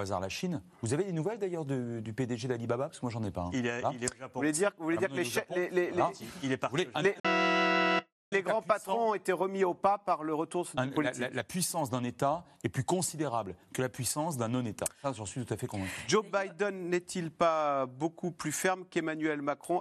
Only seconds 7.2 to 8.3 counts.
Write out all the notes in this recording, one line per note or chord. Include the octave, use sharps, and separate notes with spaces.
F#3 E4 B4 E5 F5